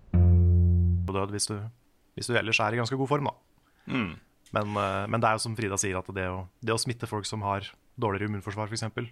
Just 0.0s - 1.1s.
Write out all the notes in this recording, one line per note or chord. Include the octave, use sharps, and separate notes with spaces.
F2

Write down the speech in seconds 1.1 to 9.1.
og død hvis du, hvis du ellers er i ganske god form, da. Mm. Men, uh, men, det er jo som Frida sier, at det å, det å smitte folk som har dårligere immunforsvar, f.eks.,